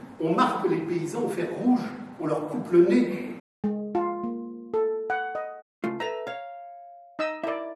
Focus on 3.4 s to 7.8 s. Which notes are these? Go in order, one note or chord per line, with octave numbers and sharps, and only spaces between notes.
G#3
F4
A#3
A4
F#5
D#5
C#2 A3 F4
A4 B4 E5 A#5
C#5 F5
D#4 D#5 E6
E4 A#4 D5 E5